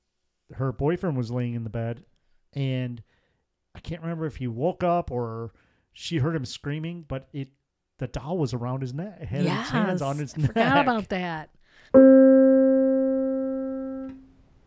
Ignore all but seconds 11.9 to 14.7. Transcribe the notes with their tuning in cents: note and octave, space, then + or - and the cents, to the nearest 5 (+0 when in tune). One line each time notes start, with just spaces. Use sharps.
C4 +25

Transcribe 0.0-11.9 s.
her boyfriend was laying in the bed, and I can't remember if he woke up or she heard him screaming, but it the doll was around his neck, it had its hands on his I neck. Forgot about that.